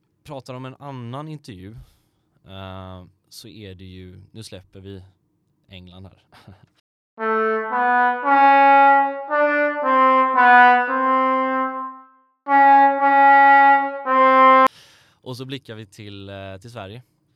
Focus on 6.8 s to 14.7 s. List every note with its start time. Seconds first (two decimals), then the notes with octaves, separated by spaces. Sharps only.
7.19 A3
7.72 B3
8.25 C#4
9.31 D4
9.84 C4
10.36 B3
10.89 C4
12.48 C#4
13.01 C#4
14.07 C4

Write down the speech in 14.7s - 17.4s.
Och så blickar vi till, eh, till Sverige.